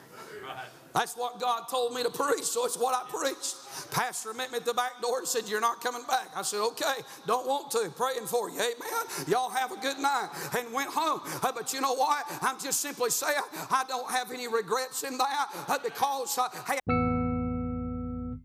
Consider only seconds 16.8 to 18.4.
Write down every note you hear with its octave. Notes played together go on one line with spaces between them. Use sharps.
A1 F2 B3 E6 C#7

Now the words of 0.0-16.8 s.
That's what God told me to preach, so it's what I preached. Pastor met me at the back door and said, You're not coming back. I said, Okay, don't want to. Praying for you. Amen. Y'all have a good night. And went home. Uh, but you know what? I'm just simply saying, I don't have any regrets in that uh, because, uh, hey,